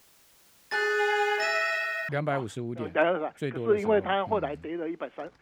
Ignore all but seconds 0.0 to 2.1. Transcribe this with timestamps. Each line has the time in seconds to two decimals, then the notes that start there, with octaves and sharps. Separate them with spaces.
0.71 G#4 F#6 A6
1.40 E5 A#6 D#7